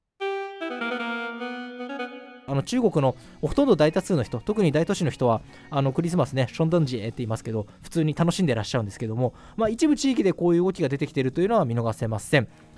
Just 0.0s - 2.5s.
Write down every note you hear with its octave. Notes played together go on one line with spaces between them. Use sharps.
G4
E4
B3
A#3
B3
A#3
B3
B3
C#4
B3